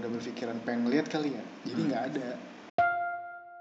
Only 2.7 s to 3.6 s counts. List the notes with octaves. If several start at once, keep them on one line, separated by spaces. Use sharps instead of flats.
F5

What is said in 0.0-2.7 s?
udah berpikiran pengen ngeliat kali ya jadi Hmm. nggak ada